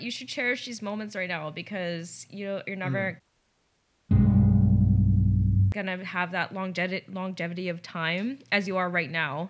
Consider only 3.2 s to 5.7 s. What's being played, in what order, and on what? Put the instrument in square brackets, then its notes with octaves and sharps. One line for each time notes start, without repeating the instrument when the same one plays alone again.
[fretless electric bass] B1 G2 G#3